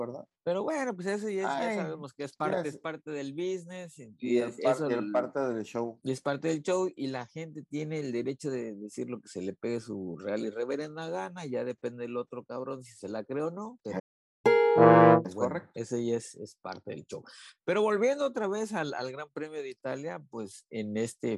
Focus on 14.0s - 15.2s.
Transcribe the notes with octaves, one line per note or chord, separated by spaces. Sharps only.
G#4 A#4
A#2 E3